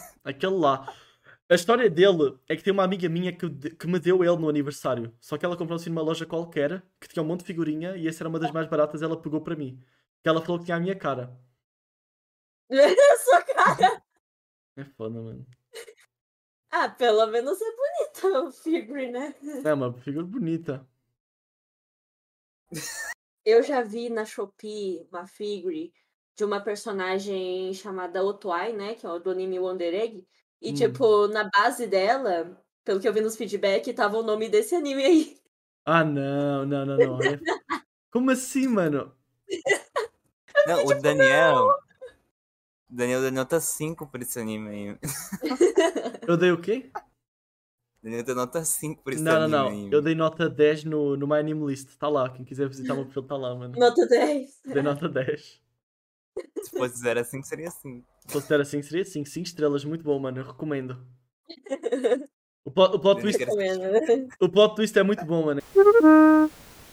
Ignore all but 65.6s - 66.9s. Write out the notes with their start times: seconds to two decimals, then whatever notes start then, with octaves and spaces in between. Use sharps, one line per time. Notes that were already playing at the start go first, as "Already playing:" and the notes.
65.76 G4
65.84 G#4
65.93 A#4
66.02 D#4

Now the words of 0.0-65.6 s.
aquele lá. A história dele é que tem uma amiga minha que, que me deu ele no aniversário. Só que ela comprou assim numa loja qualquer que tinha um monte de figurinha e essa era uma das mais baratas ela pegou para mim. Que ela falou que tinha a minha cara. Sua cara. É foda, mano. Ah, pelo menos é bonita o figure, né? É uma figura bonita. Eu já vi na Shopee uma figure de uma personagem chamada Otoai, né? Que é do anime Wonder Egg. E, Hum. tipo, na base dela, pelo que eu vi nos feedback, tava o nome desse anime aí. Ah, não, não, não, não. Como assim, mano? Não, o Daniel. O Daniel deu nota 5 por esse anime aí. Eu dei o quê? O Daniel deu nota 5 por esse Não, não, anime não. aí. Eu dei nota 10 no, no My Anime List. Tá lá. Quem quiser visitar o meu perfil tá lá, mano. Nota 10. Dei nota 10. Se fosse 0 a 5, seria 5. Se fosse dar assim, seria 5. 5 estrelas, muito bom, mano. Eu recomendo. O plot, o plot twist. O plot twist é muito bom, mano.